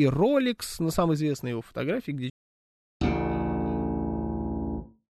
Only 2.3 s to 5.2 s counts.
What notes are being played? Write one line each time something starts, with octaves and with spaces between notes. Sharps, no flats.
A1 D2 C#3